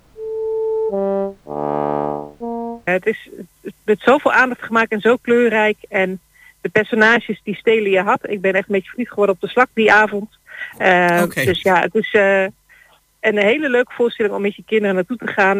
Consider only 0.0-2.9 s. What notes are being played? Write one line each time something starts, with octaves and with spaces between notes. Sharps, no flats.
A4
G3
D2
A#3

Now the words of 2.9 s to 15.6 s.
Het is met zoveel aandacht gemaakt en zo kleurrijk. En de personages die stelen je had. Ik ben echt een beetje verliefd geworden op de slak die avond. Uh, Dus ja, het is en een hele leuke voorstelling om met je kinderen naartoe te gaan.